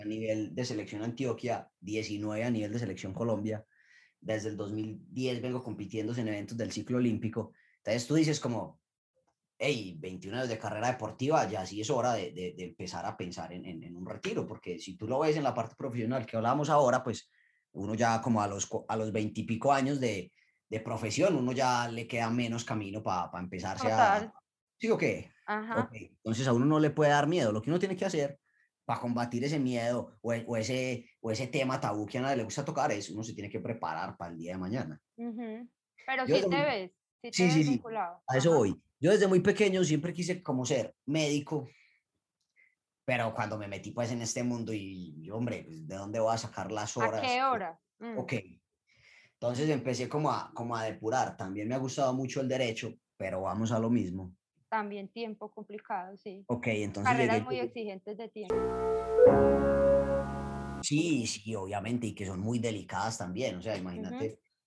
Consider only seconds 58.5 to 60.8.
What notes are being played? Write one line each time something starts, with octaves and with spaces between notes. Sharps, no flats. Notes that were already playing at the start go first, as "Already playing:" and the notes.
Already playing: B1 A4
B4
C#2 C#3 C#5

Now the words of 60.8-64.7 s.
Sí, sí, obviamente, y que son muy delicadas también. O sea, imagínate,